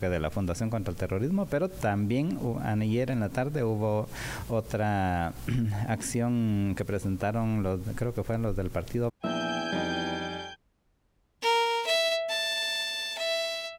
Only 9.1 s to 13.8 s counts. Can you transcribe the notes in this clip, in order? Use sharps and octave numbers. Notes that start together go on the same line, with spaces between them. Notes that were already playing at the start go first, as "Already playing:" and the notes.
A#1 E2 E5 G5 G#5 G6
F2 G3 D#4 D#5
A#4
E5
A5
E5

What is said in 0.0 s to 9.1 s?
que de la Fundación contra el Terrorismo, pero también ayer en la tarde hubo otra acción que presentaron los, creo que fueron los del partido